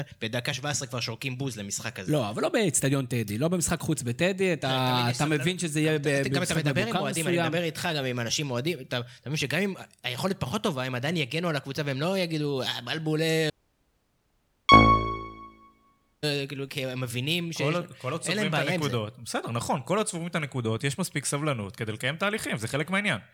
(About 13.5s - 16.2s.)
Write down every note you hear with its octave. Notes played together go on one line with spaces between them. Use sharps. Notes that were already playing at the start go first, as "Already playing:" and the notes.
A1 C#6